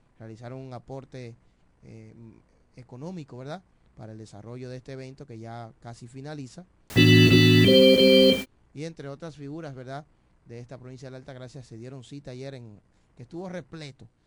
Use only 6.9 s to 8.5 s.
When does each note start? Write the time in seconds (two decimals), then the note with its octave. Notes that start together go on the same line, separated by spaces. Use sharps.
6.96 A2 E3 B3 D4 F#4
7.30 A2 E3 B3 D4 F#4
7.64 G3 C4 G4 C5
7.98 G3 C4 G4 C5